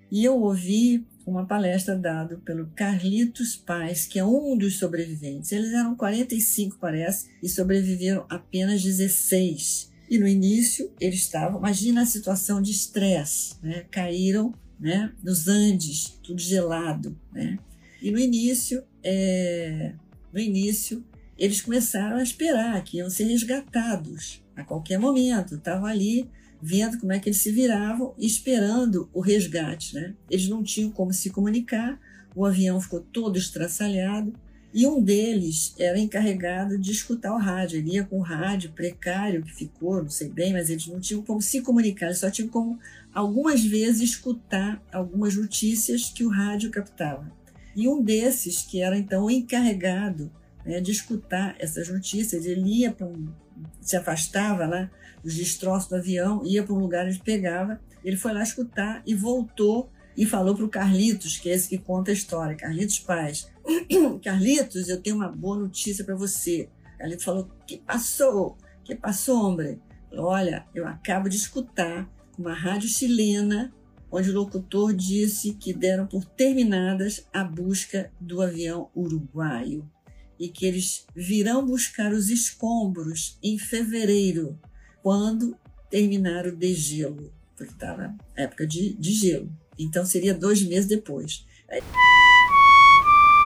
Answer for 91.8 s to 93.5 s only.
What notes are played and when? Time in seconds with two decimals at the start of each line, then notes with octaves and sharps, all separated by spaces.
91.97 B5
92.51 C#6
93.05 D6